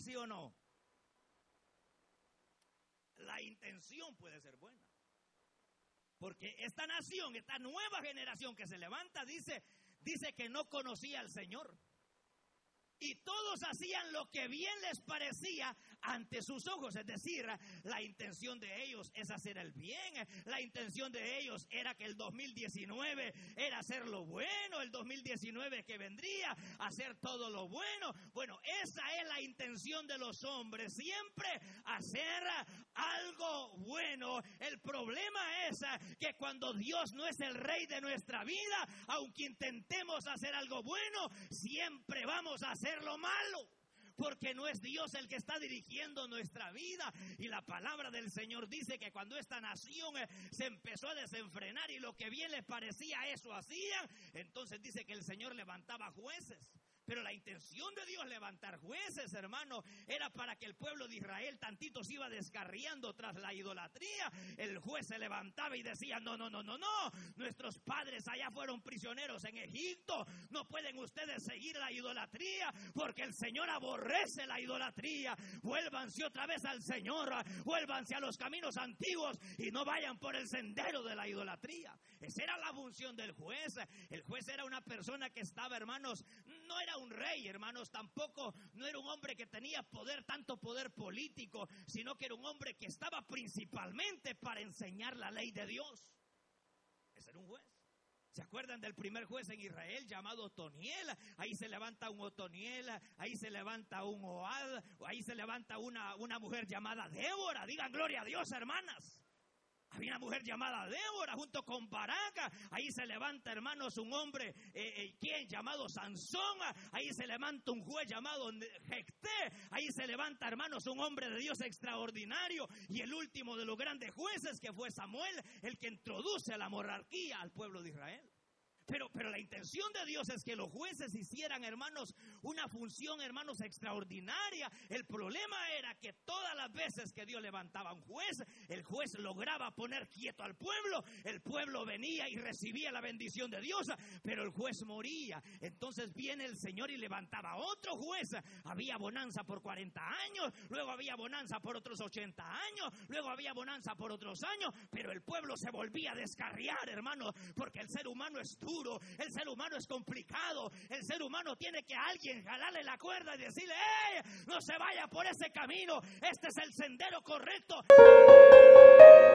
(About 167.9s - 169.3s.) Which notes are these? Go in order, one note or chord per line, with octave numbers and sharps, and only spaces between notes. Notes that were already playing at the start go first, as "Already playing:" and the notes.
Already playing: C#5
A#4
C5
C#5
C5
C#5
D#5